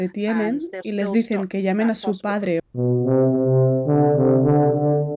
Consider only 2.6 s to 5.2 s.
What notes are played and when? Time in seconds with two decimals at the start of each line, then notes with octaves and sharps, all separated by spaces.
2.75 B2
3.03 C3
3.32 C3
3.86 D3
4.16 C3
4.44 D3
4.71 D3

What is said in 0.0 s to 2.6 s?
detienen y les dicen que llamen a su padre